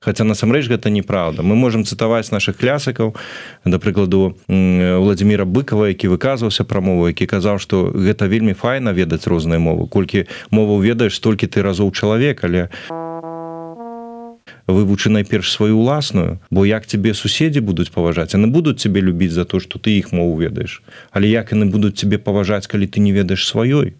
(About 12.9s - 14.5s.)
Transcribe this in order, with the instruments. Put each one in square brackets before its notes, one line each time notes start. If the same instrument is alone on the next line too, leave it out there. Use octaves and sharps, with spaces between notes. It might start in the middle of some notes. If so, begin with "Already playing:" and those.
Already playing: [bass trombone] E3
E3
A#3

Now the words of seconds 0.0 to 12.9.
Хотя насамрэч гэта неправда мы можем цытаваць наших клясыкаў да прыкладу владимира быкова які выказваўся пра мову які казаў что гэта вельмі файна ведаць розныя мовы колькі мову ведаеш столькі ты разоў чалавек але